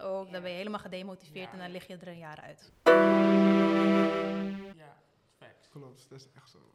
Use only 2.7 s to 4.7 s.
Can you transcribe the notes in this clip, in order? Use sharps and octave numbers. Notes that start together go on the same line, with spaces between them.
E3 G3 E4 F#4 B4 D5